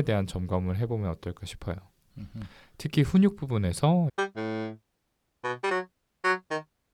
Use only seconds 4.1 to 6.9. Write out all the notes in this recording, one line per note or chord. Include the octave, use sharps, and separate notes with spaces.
G3
A2
B2
G3
F#3
F#3
D#3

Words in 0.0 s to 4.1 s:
대한 점검을 해보면 어떨까 싶어요. 특히 훈육 부분에서